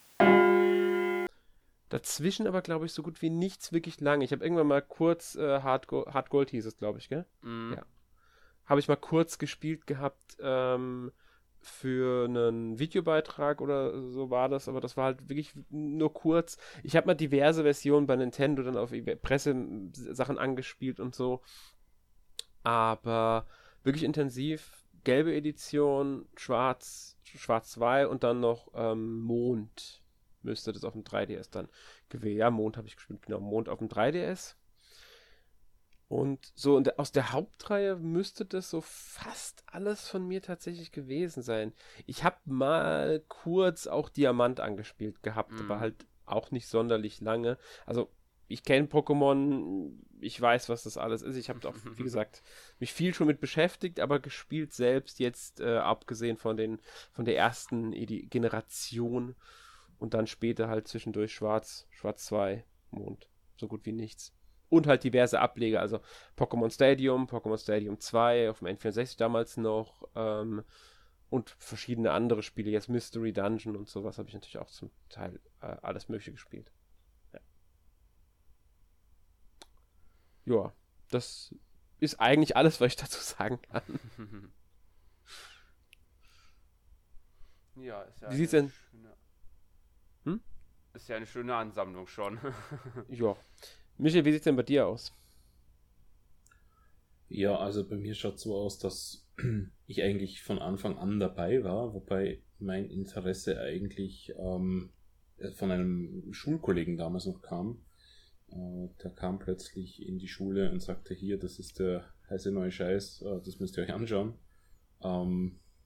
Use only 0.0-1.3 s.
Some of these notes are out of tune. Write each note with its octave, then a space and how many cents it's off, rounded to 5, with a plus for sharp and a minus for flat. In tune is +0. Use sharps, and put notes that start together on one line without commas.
G3 +40 F4 +35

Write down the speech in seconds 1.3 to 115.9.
Dazwischen aber, glaube ich, so gut wie nichts wirklich lange. Ich habe irgendwann mal kurz äh, Hard, Go Hard Gold hieß es, glaube ich, gell? Mm. Ja. Habe ich mal kurz gespielt gehabt. Ähm, für einen Videobeitrag oder so war das, aber das war halt wirklich nur kurz. Ich habe mal diverse Versionen bei Nintendo dann auf Pressesachen angespielt und so. Aber wirklich intensiv. Gelbe Edition, schwarz, schwarz 2 und dann noch ähm, Mond. Müsste das auf dem 3DS dann gewesen. Ja, Mond habe ich gespielt, genau. Mond auf dem 3DS. Und so und aus der Hauptreihe müsste das so fast alles von mir tatsächlich gewesen sein. Ich habe mal kurz auch Diamant angespielt gehabt, mhm. aber halt auch nicht sonderlich lange. Also ich kenne Pokémon, ich weiß, was das alles ist. Ich habe auch, wie gesagt, mich viel schon mit beschäftigt, aber gespielt selbst jetzt, äh, abgesehen von den, von der ersten Generation und dann später halt zwischendurch Schwarz, Schwarz 2, Mond. So gut wie nichts und halt diverse Ableger, also Pokémon Stadium, Pokémon Stadium 2 auf dem N64 damals noch ähm, und verschiedene andere Spiele, jetzt Mystery Dungeon und sowas habe ich natürlich auch zum Teil äh, alles mögliche gespielt. Ja. ja, das ist eigentlich alles, was ich dazu sagen kann. ja, ist ja Wie sieht's denn? Schöne, hm? Ist ja eine schöne Ansammlung schon. ja. Michael, wie sieht es denn bei dir aus? Ja, also bei mir schaut so aus, dass ich eigentlich von Anfang an dabei war, wobei mein Interesse eigentlich ähm, von einem Schulkollegen damals noch kam. Äh, der kam plötzlich in die Schule und sagte, hier, das ist der heiße neue Scheiß, äh, das müsst ihr euch anschauen. Ähm,